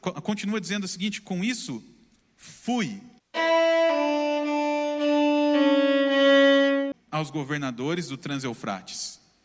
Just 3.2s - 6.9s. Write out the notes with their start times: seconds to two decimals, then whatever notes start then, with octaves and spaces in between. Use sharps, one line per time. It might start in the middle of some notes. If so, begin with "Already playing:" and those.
3.35 E4
3.89 D4
4.44 D4
4.99 D4
5.54 C#4
6.08 C#4